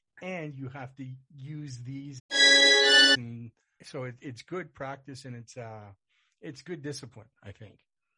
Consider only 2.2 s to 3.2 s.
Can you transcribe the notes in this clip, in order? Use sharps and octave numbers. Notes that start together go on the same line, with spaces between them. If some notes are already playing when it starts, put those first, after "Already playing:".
C#4 G#4 G#6 B6
F#6 A6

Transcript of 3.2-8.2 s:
And so it, it's good practice and it's, uh, it's good discipline, I think.